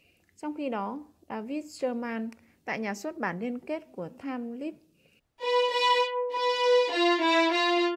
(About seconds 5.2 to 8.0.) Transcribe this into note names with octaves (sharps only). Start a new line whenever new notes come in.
B4
B4
B4
F4
E4
F4